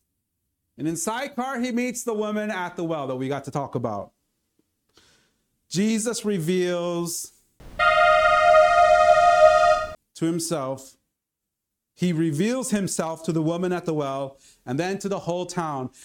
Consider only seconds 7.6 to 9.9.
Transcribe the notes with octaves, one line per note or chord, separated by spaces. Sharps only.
D#5 F5